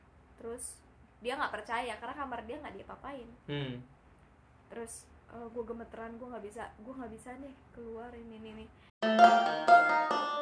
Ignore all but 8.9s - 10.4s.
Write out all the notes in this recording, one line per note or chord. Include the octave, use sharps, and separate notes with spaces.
A3
F5
A#3 G5
D#3
D#3 F5
D#4
D4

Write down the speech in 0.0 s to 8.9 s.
terus dia nggak percaya karena kamar dia nggak diapa-apain Hmm. terus gue gemeteran gue nggak bisa gue nggak bisa nih keluar ini ini nih